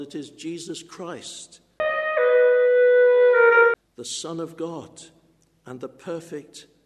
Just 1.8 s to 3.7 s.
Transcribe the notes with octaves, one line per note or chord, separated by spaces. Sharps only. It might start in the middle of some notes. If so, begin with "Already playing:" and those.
Already playing: D#5
B4
A#4
A#4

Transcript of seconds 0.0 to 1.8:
It is Jesus Christ,